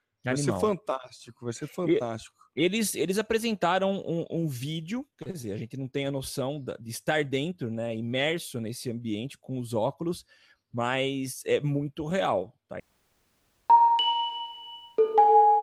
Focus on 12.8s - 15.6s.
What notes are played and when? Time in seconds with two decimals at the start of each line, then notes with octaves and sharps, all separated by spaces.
13.70 A#5
13.99 F#7
14.98 A4
15.18 G#5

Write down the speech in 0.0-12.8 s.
Vai Animal. ser fantástico, vai ser fantástico. E, eles, eles apresentaram um, um, vídeo, quer dizer, a gente não tem a noção de estar dentro, né, imerso nesse ambiente com os óculos, mas é muito real, tá?